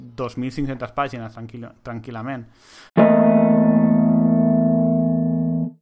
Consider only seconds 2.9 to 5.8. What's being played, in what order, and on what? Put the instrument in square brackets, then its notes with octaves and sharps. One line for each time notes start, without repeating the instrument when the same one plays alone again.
[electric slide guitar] E2 A3 A#3 D#5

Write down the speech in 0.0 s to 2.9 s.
2.500 pàgines tranquil tranquil·lament.